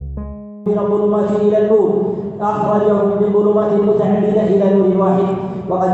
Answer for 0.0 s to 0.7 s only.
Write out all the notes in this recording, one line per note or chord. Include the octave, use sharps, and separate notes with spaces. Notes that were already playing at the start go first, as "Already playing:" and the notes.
Already playing: C#2
G#3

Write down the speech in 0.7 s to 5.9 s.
من الظلمات إلى النور أخرجهم من ظلمات متعددة إلى نور واحد وقد